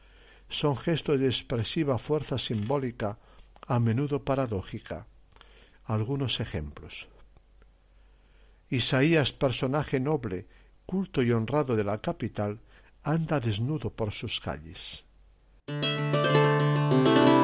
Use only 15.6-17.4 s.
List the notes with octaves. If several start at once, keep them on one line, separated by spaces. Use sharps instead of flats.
D3
A3 E5
D3
A3 D5
C5
D3 A4
A3
D3
A3
C3
A3 E4
D4
C3
E4